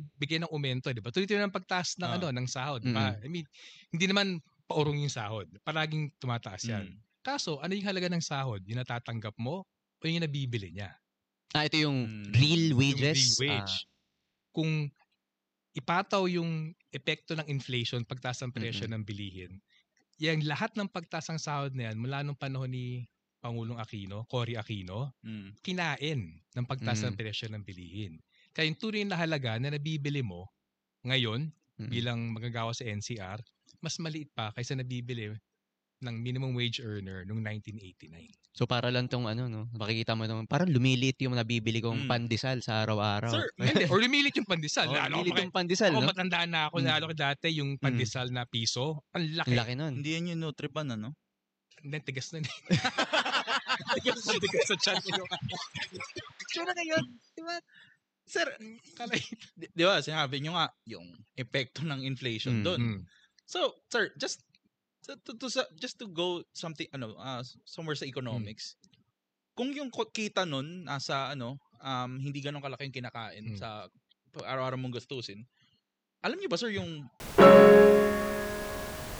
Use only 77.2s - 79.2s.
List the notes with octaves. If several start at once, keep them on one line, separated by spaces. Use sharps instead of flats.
C#3 F#3 G#3 C#5 E6